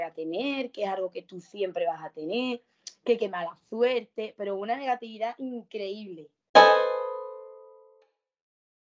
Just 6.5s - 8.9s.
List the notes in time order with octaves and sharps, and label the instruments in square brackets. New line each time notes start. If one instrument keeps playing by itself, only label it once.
[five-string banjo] A4 B4 C5 D#5 G#5